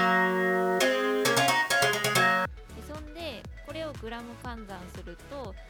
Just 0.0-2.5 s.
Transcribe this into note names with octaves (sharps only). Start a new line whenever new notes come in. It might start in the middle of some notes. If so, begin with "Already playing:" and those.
Already playing: F#3 A#3
G#3 C4
A#3 C#4
C#4 F4
D#4 F#4
C#4 F4
G#3
G#3
G#3
F#3 A#3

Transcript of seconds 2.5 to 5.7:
でそんでこれをグラム換算すると